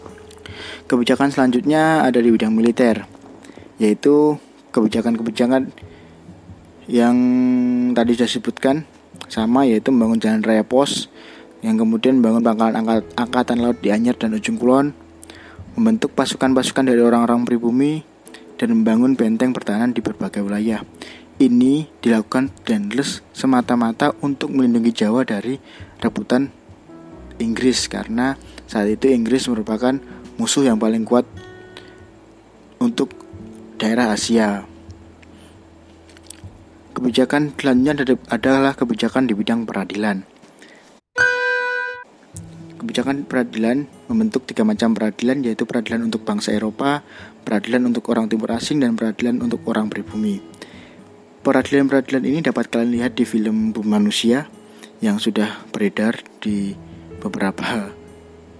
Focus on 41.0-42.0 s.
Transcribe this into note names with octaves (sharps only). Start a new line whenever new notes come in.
B4 F#6 G6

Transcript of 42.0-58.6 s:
Kebijakan peradilan membentuk tiga macam peradilan yaitu peradilan untuk bangsa Eropa, peradilan untuk orang timur asing, dan peradilan untuk orang pribumi. Peradilan-peradilan ini dapat kalian lihat di film Bumi Manusia yang sudah beredar di beberapa